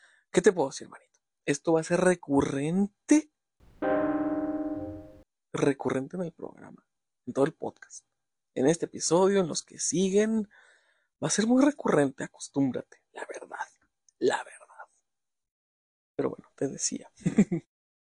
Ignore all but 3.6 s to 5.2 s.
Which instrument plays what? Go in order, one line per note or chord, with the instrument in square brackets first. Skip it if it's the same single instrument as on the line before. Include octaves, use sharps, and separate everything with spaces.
[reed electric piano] D4 D#4 G4 C5 D#5 G5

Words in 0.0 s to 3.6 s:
¿Qué te puedo decir, hermanito? Esto va a ser recurrente,